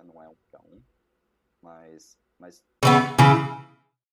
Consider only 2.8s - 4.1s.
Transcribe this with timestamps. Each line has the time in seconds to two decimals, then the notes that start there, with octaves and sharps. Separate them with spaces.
2.83 C#3 E3 B3
3.19 C#3 E3